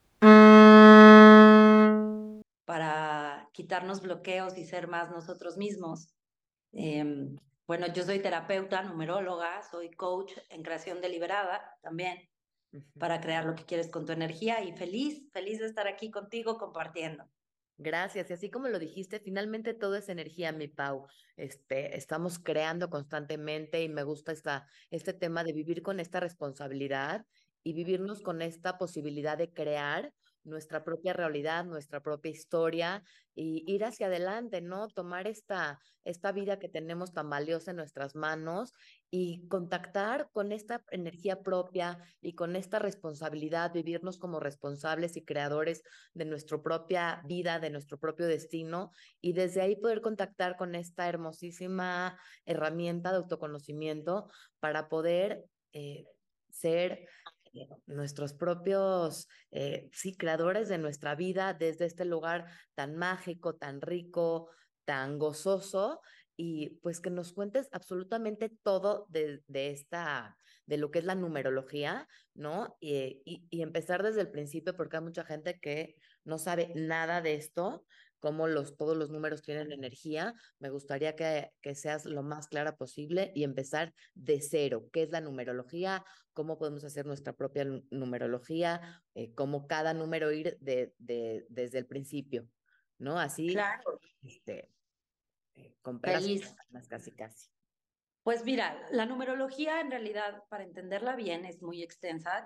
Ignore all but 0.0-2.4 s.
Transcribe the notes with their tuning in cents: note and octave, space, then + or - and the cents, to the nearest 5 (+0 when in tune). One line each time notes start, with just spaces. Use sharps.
A3 -45